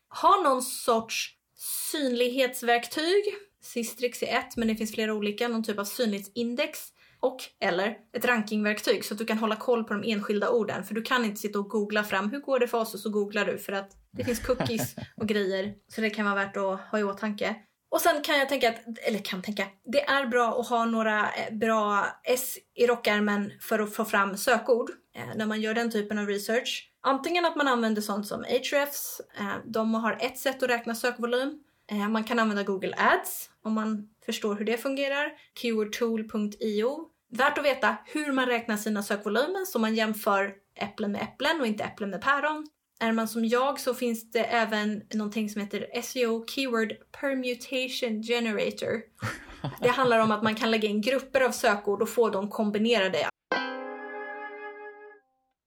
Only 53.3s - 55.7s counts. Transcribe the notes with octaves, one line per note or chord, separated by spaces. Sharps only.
C4 D4 G#4 B4 C5 G#6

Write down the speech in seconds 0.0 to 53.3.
Ha någon sorts synlighetsverktyg. Sistrix är ett, men det finns flera olika. Någon typ av synlighetsindex och eller ett rankingverktyg så att du kan hålla koll på de enskilda orden. För du kan inte sitta och googla fram hur går det för oss och så googlar du för att det finns cookies och grejer. Så det kan vara värt att ha i åtanke. Och sen kan jag tänka att, eller kan tänka, det är bra att ha några eh, bra S i rockärmen för att få fram sökord eh, när man gör den typen av research. Antingen att man använder sånt som Ahrefs, eh, de har ett sätt att räkna sökvolym. Man kan använda Google Ads om man förstår hur det fungerar. Keywordtool.io. Värt att veta hur man räknar sina sökvolymer så man jämför äpplen med äpplen och inte äpplen med päron. Är man som jag så finns det även någonting som heter SEO Keyword Permutation Generator. Det handlar om att man kan lägga in grupper av sökord och få dem kombinerade